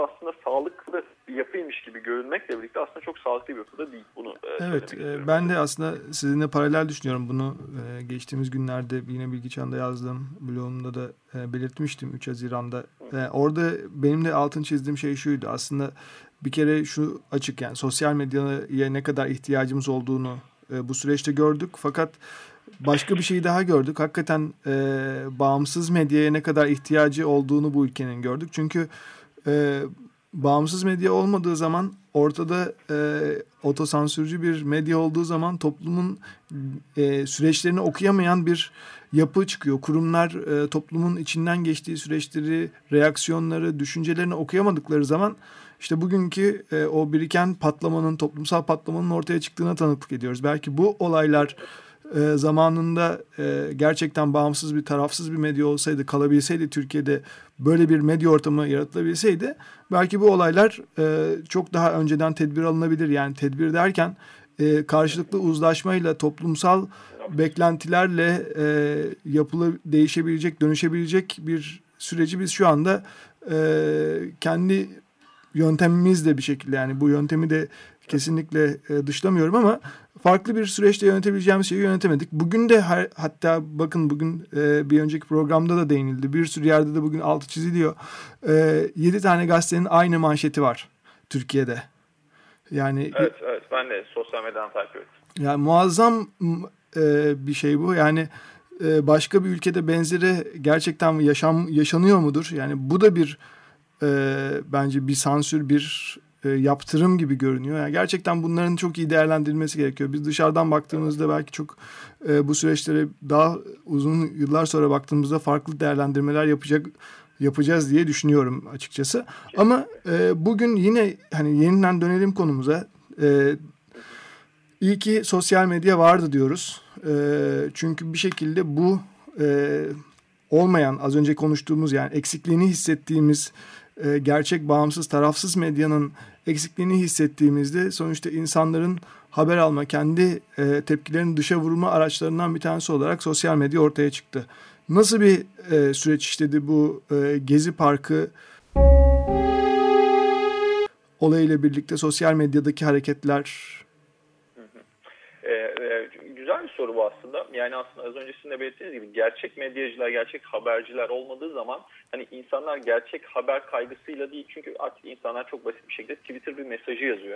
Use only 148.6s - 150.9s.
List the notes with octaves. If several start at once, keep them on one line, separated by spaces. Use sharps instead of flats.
C2 C4 C#4
C4 G4 G#4